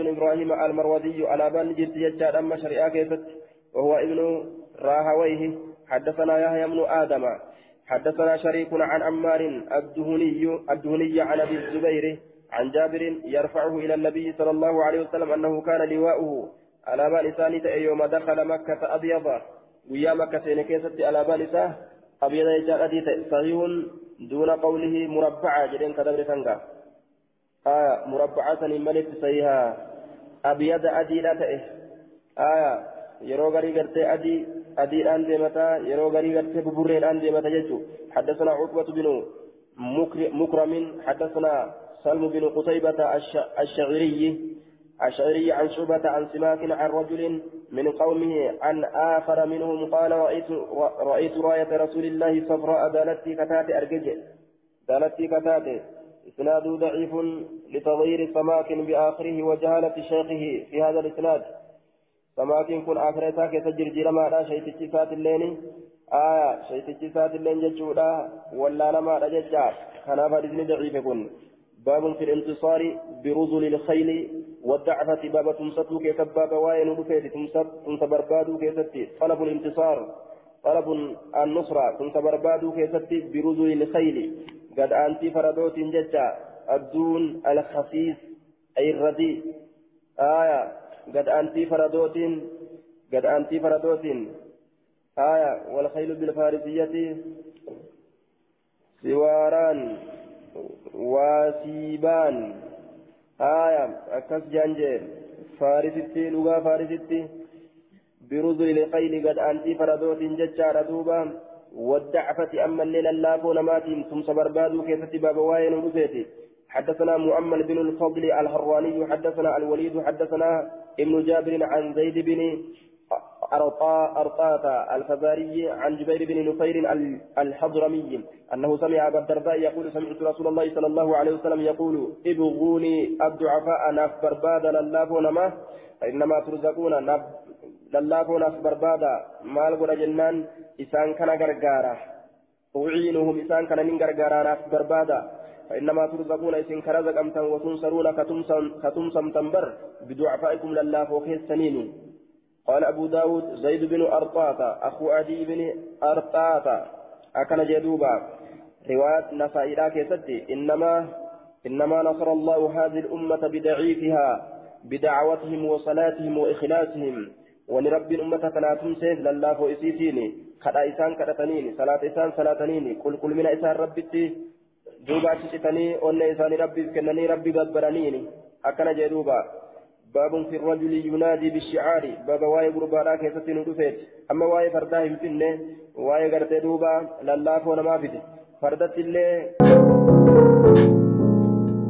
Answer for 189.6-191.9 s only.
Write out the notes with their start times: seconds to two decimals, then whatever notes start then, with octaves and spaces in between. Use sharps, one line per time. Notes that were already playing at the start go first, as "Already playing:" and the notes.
Already playing: C#3 F3 G#3 B3 F#5
189.70 C5
189.89 B4
190.07 C#3 F3 G#3 B3 B4
190.27 B4
190.35 A#4
190.63 A#2 F3 G#3 C#4 A4
191.19 A#2 F3 G#3 C#4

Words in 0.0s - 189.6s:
بن إبراهيم المروزي على بان جرت جتشاد أما شريعة كيست وهو ابن راهويه حدثنا يحيى بن آدم حدثنا شريك عن عمار الدهني الدهني عن أبي الزبير عن جابر يرفعه إلى النبي صلى الله عليه وسلم أنه كان لواؤه على بال يوم دخل مكة أبيض. ويا مكة سينكيست على بال أبيض يجاء صحيح دون قوله مربعة جدين كدبر سنغا. آه مربعة ملك صحيحة أبيض أديلة آية يرو غري غرتي أدي أدي أن ديمتا يرو غري غرتي ببرين أن ديمتا جيتشو حدثنا عقبة بن مكرم حدثنا سلم بن قتيبة الشعري الشعري عن شعبة عن سماك عن رجل من قومه عن آخر منهم قال رأيت رأيت راية رسول الله صفراء دالتي كتات أرجج دالتي كتات إسناد ضعيف لتغيير سماك بآخره وجهالة شيخه في هذا الإسناد كتجر جرما لا شيء سات اللين آية شيء سات اللين ججودا ولا لما رججا كان فارزن ضعيف كن باب في الانتصار برذل الخيل والدعفة باب تمسطو كيسب باب واين رفيت تمسط بربادو كيستي طلب الانتصار طلب النصرة تمسط بربادو كيستي برذل الخيل قد أنت فردوت ججا الدون الخفيف أي الرديء آية قد أنت فردوت قد أنت فردوت آية والخيل بالفارسية سواران واسيبان. آية أكس جانجي فارستي لغا فارستي برذل الخيل قد أنت فردوت ججار دوبا والدعفة أما الليل اللافون ماتين ثم سبربادو كيف باب واين حدثنا مؤمل بن الفضل الهرواني حدثنا الوليد حدثنا ابن جابر عن زيد بن أرطاة الفزاري عن جبير بن نفير الحضرمي أنه سمع أبا الدرداء يقول سمعت رسول الله صلى الله عليه وسلم يقول ابغوني الضعفاء ناف بربادا للافون ما؟ فإنما ترزقون للافون ناف بربادا مال قد جنان إسان كان غرغارا أعينهم إسان كان من غرغارا ناف بربادا فإنما ترزقون إسن كرزق أمتا وتنصرون كتمسم تنبر بدعفائكم للافو كيسنيني قال أبو داود زيد بن أرطاة أخو عدي بن أرطاة أكن جدوبا. رواية نسائي كيستي إنما إنما نصر الله هذه الأمة بضعيفها بدعوتهم وصلاتهم وإخلاصهم. ونرب الأمة كناتم سيف لله فإسيسيني كدا إسان كدتنيني صلاة إسان صلاتنيني كل كل من إسان ربتي دوبا تشتني أن إسان ربي كنني ربي بدبرانيني أكن جدوبا باب في الرجل ينادي بالشعار باب واي غربانا كيست ندفت اما واي فردا يمتن واي غرتي دوبا لله فونا ما فيد فردت الله